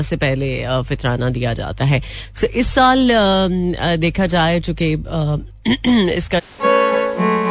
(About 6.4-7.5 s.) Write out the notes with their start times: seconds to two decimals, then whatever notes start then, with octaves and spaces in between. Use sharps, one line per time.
6.60 A3 C#4 B4 C#5
7.16 F#3 G#3 A3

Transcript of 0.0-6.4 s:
से पहले फितराना दिया जाता है। सो इस साल देखा जाए, चूँकि इसका